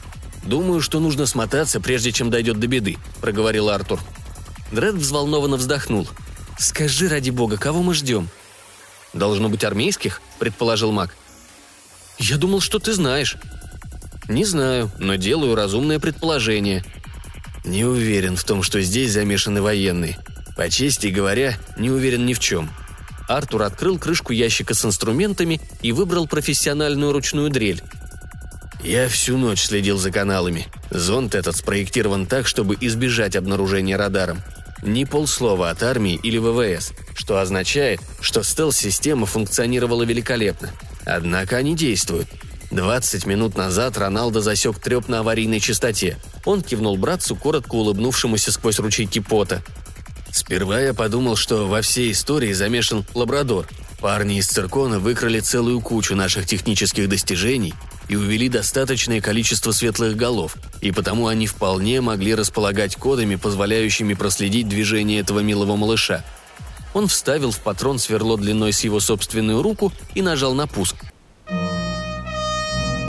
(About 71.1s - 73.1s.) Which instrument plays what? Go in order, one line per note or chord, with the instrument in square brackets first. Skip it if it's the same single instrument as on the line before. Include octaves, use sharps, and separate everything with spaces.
[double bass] F#2 F3 [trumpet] D#5
[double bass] B1
[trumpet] D#5
[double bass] F1 B1